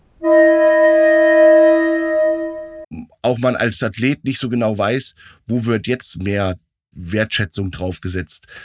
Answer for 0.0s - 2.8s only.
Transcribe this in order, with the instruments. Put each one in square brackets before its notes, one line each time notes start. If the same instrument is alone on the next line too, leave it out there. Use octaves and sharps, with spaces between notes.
[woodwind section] E4 D#5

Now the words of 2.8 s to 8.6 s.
auch man als Athlet nicht so genau weiß, wo wird jetzt mehr Wertschätzung draufgesetzt.